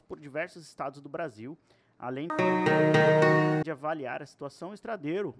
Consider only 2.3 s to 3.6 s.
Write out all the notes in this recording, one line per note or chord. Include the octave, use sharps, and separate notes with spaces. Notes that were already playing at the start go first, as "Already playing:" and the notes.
Already playing: D#4
F#3
D#3
D#3
F#4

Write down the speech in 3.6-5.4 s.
de avaliar a situação estradeiro,